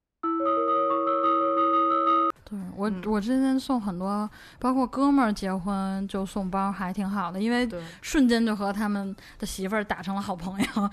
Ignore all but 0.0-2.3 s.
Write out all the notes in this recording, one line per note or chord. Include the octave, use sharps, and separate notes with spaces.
E4 E6
C#5
D#6
A#4
D#6
C#5
E4 C#6
C#5 E6
E4 D#6
C#5
E4 D#6
E4 D#6
C#5 E6
E4 D#6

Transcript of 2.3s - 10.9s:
对我，我之前送很多，包括哥们儿结婚就送包，还挺好的，因为瞬间就和他们的媳妇儿打成了好朋友。